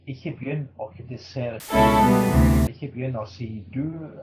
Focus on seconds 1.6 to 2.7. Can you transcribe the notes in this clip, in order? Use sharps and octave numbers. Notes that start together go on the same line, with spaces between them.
C#2 B2 G#3 C#4 E4 A4
B2 G3 B3
D2 C3 E3